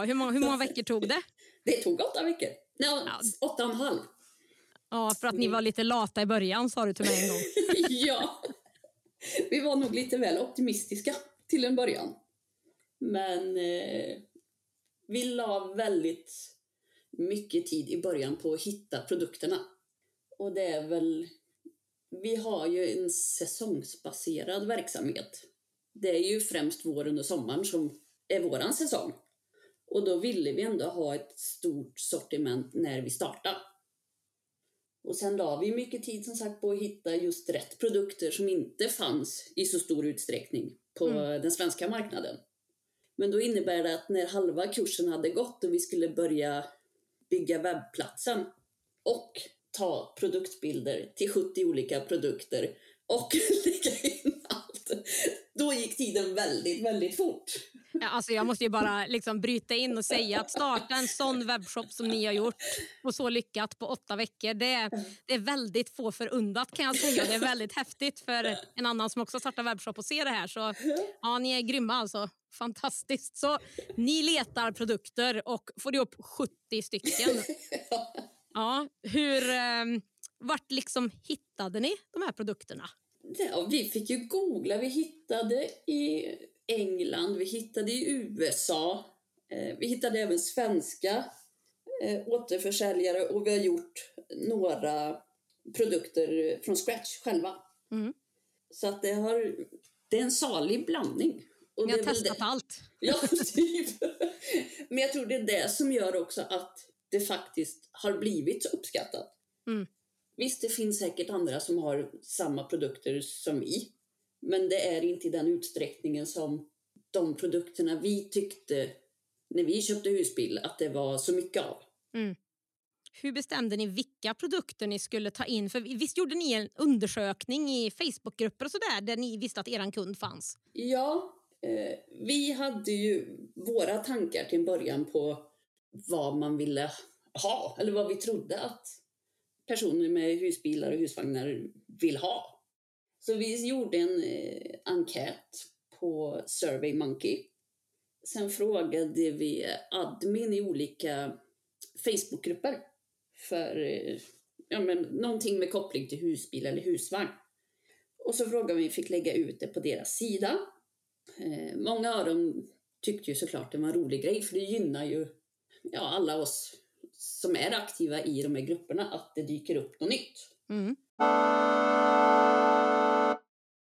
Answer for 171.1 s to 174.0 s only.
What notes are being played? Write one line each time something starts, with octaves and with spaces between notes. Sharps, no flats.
A3 B3 D4 A4 F#5